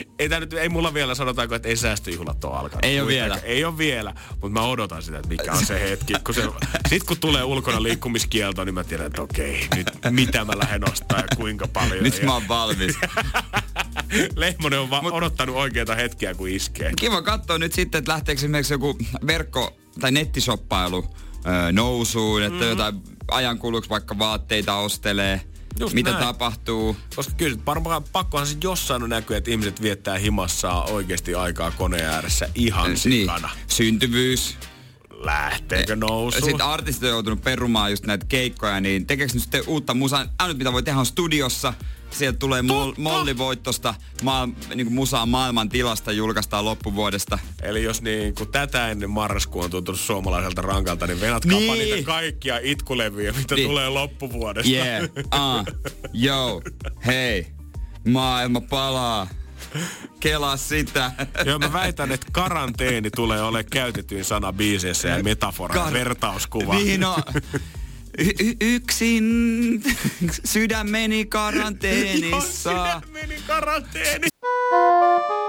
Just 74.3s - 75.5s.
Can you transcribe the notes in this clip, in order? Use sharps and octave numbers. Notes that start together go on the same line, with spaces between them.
B4
F4
D5
G#4